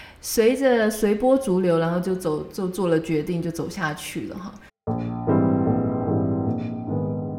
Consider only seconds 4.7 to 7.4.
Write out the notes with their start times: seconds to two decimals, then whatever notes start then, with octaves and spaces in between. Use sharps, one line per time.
4.87 A#1
5.27 G#2 E3 G3 C4
5.66 A#1
6.06 G#2 E3 G3 C4
6.47 A#1
6.87 G#2 D#3 G#3 B3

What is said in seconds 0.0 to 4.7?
随着随波逐流，然后就走，就做了决定，就走下去了哈。